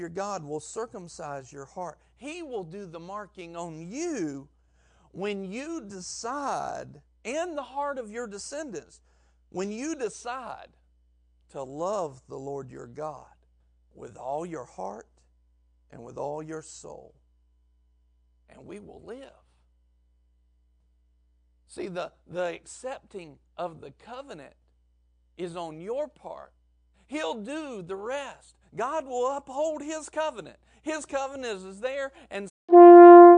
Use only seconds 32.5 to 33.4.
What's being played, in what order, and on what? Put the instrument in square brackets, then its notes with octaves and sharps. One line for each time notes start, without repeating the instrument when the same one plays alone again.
[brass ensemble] F4